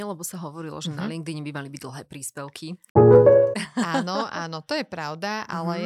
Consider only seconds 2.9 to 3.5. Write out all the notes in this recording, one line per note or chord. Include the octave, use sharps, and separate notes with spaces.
A#2 G#4
B4
C#5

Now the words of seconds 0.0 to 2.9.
Lebo sa hovorilo, že mm-hmm. na mhm. LinkedIn by mali byť dlhé príspevky.